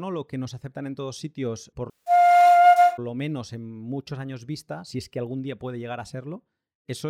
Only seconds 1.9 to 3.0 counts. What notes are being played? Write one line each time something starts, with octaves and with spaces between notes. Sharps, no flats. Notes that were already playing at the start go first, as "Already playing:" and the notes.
F5
F5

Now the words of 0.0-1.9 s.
¿no? Lo que nos aceptan en todos sitios, por